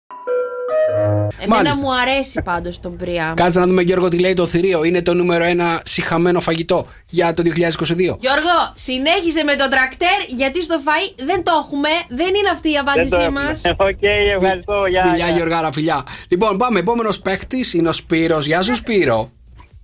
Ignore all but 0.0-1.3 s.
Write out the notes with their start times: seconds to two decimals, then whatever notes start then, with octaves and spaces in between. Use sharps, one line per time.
0.11 B5
0.27 B4 C#5
0.68 D#5 F5 D#6
0.88 G#2 A#4 C#5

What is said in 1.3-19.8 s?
Εμένα μου αρέσει πάντως το μπριάμ. Κάτσε να δούμε, Γιώργο, τι λέει το θηρίο. Είναι το νούμερο ένα συχαμένο φαγητό για το 2022. Γιώργο, συνέχισε με το τρακτέρ γιατί στο φαΐ δεν το έχουμε. Δεν είναι αυτή η απάντησή μας. Οκ, ευχαριστώ. Γεια. Φιλιά, Γιωργάρα, φιλιά. Λοιπόν, πάμε. Επόμενος παίκτης είναι ο Σπύρος. Γεια σου, Σπύρο.